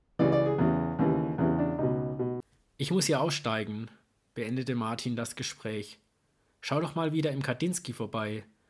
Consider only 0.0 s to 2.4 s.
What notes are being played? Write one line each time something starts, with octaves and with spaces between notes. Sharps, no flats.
C#2 C#3 E3 D5
D5
G#4
E2 C#3 E3
D#2 C#3 E3
E2 C#3 E3
D4
C#2 B2 D#4
B2